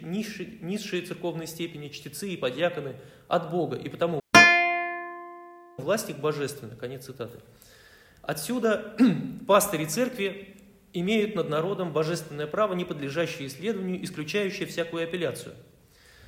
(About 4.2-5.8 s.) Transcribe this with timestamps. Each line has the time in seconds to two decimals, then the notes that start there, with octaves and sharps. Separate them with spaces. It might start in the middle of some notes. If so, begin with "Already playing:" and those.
4.35 F4